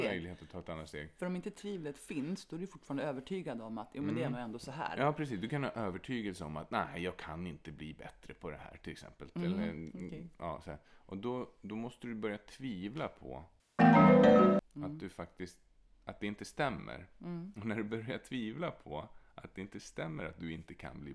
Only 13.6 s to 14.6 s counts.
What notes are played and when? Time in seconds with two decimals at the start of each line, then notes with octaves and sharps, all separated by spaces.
13.79 E3 A3 B3 A#4 F5 G5
13.93 G3 D4 C#5 A#5
14.07 B4 C5
14.23 A3 B4 C5 D5
14.36 G3 F#4